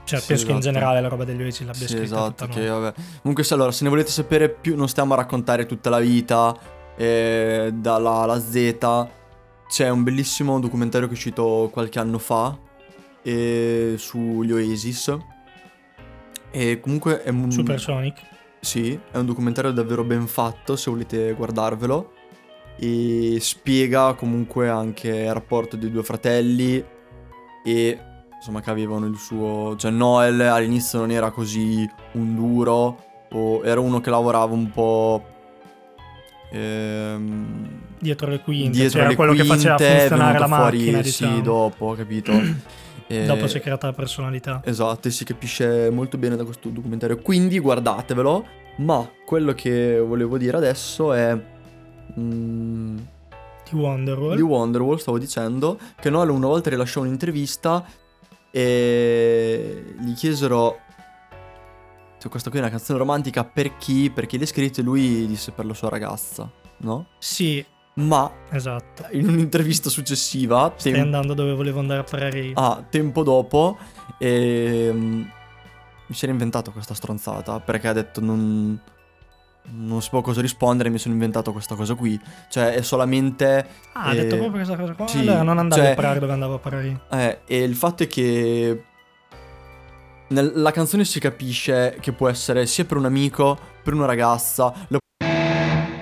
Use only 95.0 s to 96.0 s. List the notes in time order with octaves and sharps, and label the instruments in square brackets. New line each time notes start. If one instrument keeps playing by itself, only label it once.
[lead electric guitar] D#2 E4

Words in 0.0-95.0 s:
Cioè, Sì, penso che in esatto. generale la roba degli Oasis l'abbia Sì, scritta esatto, tutta che Noel. vabbè. Comunque se allora, se ne volete sapere più, non stiamo a raccontare tutta la vita eh, dalla alla Z. C'è un bellissimo documentario che è uscito qualche anno fa eh, sugli Oasis. E comunque è un, Supersonic. Sì, è un documentario davvero ben fatto se volete guardarvelo. E spiega comunque anche il rapporto dei due fratelli e insomma che avevano il suo... Cioè Noel all'inizio non era così un duro, o era uno che lavorava un po'... ehm, Dietro le quinte. dietro cioè, era le quello che faceva quinte, è funzionare la fuori, macchina, Sì, diciamo. dopo, capito? E- Dopo si è creata la personalità. Esatto, e si capisce molto bene da questo documentario. Quindi guardatevelo. Ma quello che volevo dire adesso è. mm, Di Wonderwall. di Wonderwall, stavo dicendo. Che Noel una volta rilasciò un'intervista e gli chiesero. Se questa qui è una canzone romantica per chi? Perché l'hai scritta e lui disse per la sua ragazza, no? Sì, Ma esatto. in un'intervista successiva, Stai tem- andando dove volevo andare a parare io. Ah, tempo dopo ehm, mi si era inventato questa stronzata perché ha detto non, non può cosa rispondere, mi sono inventato questa cosa qui. Cioè, è solamente. Ah, ha eh, detto proprio questa cosa qua. sì, allora non andavo cioè- a parare dove andavo a parare io. Eh, e il fatto è che. Nella canzone si capisce che può essere sia per un amico, per una ragazza, lo